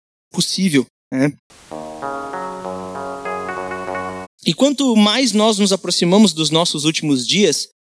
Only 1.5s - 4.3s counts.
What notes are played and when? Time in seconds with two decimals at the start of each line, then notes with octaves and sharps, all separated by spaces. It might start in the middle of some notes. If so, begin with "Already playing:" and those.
1.71 D#2
2.02 C#3
2.33 F#3
2.65 F#2
2.95 C#3
3.25 F#2 G#4
3.49 F#4
3.57 F#2
3.71 F#4
3.87 F#2
3.95 F#4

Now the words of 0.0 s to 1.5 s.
possível. Né?